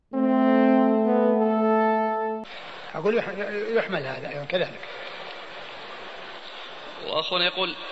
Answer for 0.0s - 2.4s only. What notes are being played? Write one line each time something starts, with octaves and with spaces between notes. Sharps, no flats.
A3 C4
B3
A4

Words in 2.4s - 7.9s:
أقول يحمل هذا كذلك. وأخونا يقول